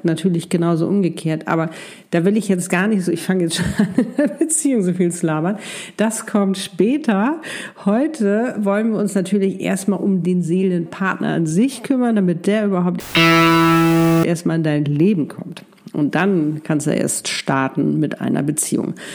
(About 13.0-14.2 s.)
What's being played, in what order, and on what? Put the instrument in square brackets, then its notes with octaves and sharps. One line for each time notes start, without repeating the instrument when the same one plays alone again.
[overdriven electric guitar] E3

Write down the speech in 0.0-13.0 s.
Natürlich genauso umgekehrt, aber da will ich jetzt gar nicht so. Ich fange jetzt schon an in der Beziehung so viel zu labern. Das kommt später. Heute wollen wir uns natürlich erstmal um den Seelenpartner an sich kümmern, damit der überhaupt